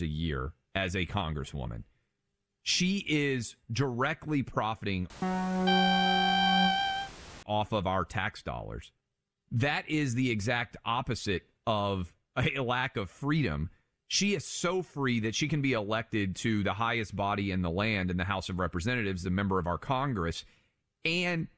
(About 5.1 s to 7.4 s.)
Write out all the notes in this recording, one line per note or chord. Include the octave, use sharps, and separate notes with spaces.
F#3
G5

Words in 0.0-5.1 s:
a year as a congresswoman. She is directly profiting